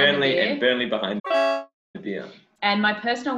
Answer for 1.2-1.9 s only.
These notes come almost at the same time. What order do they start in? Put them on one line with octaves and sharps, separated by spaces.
C#5 G4 E5 C#4